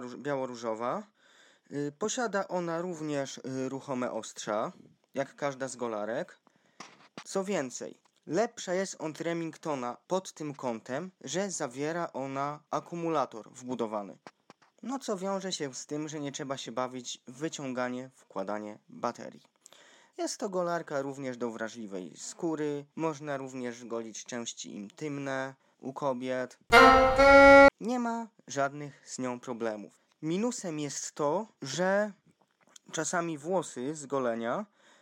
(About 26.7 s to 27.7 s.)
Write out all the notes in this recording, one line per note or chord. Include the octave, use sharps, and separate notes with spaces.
A#3
C4
C#4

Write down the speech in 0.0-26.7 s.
biało-różowa. Y, posiada ona również y, ruchome ostrza, jak każda z golarek. Co więcej, lepsza jest od Remingtona pod tym kątem, że zawiera ona akumulator wbudowany. No co wiąże się z tym, że nie trzeba się bawić w wyciąganie, wkładanie baterii. Jest to golarka również do wrażliwej skóry, można również golić części intymne u kobiet.